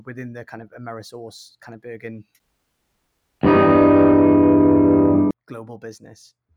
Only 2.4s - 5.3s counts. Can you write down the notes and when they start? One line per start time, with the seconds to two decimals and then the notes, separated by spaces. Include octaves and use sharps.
3.43 E2 G2 G3 D#4